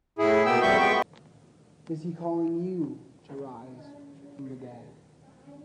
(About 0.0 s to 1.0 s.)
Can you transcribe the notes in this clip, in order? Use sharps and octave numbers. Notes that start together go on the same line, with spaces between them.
A2 E4 G#4
B2 A#3 B3 G5 E6
F2 G3 E5 C#6 G6
G#3 B3 G5 C#6